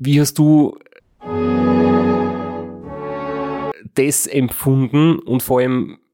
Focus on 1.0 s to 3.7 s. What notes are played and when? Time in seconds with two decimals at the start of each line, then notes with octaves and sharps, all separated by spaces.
1.23 F#2 E3 B3 D4 G#4
2.85 D2 D3 A3 C#4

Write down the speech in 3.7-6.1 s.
das empfunden und vor allem,